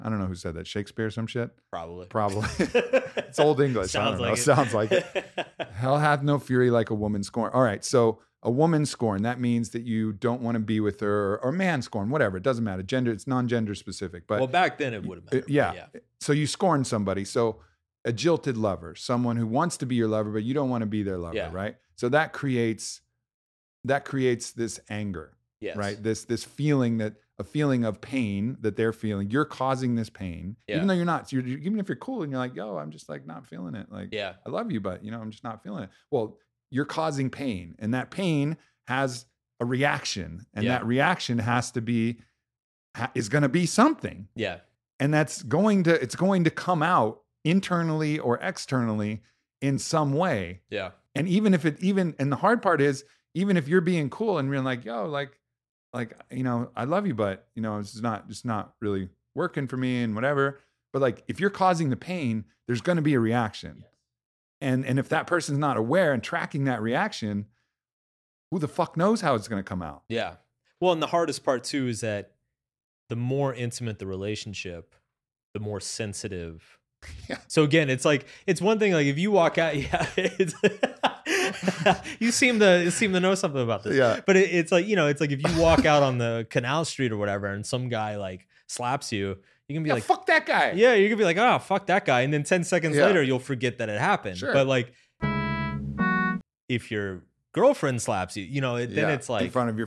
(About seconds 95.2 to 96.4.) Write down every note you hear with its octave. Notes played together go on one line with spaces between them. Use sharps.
D2 C#3 G#3 E4
F3 G3 A#3 F#4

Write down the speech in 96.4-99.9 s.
if your girlfriend slaps you, you know, it, then it's like, in front of your